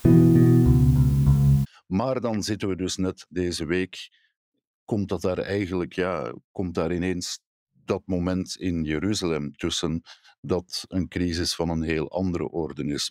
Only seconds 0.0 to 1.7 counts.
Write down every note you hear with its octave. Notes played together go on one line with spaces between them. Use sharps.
B2 E3
B2
C#2
C#2
C#2